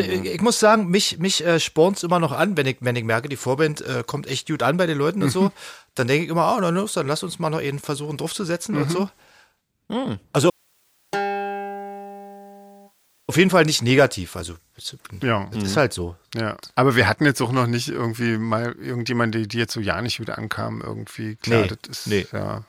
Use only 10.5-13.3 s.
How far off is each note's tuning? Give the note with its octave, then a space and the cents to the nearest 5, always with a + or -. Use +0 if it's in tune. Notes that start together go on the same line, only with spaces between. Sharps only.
G3 +35